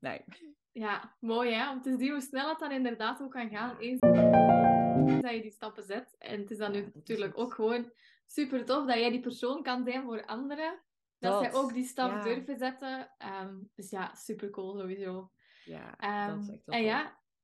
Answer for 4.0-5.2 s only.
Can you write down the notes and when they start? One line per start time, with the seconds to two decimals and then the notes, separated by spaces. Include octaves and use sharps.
4.03 A#2 F3 D5
4.18 D#5
4.33 G5
4.49 F5
4.64 G5
4.95 C3 D#3